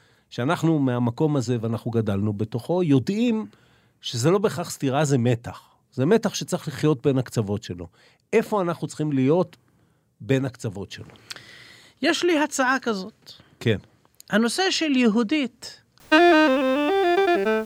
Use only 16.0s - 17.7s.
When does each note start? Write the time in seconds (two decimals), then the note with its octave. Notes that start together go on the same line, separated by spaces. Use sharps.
16.12 D#4
16.19 F4
16.33 D#4
16.47 C4
16.57 D4
16.62 C4
16.76 D4
16.90 G4
17.04 F4
17.17 G4
17.27 F4
17.36 G3
17.45 A3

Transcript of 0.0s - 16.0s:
שאנחנו מהמקום הזה ואנחנו גדלנו בתוכו, יודעים שזה לא בהכרח סתירה, זה מתח. זה מתח שצריך לחיות בין הקצוות שלו. איפה אנחנו צריכים להיות בין הקצוות שלו? יש לי הצעה כזאת. כן. הנושא של יהודית,